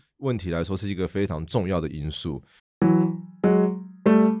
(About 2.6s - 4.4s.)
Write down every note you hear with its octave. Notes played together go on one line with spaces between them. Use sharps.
E3 F#3
F#3 G#3
G3 A3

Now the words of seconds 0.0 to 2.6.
问题来说，是一个非常重要的因素。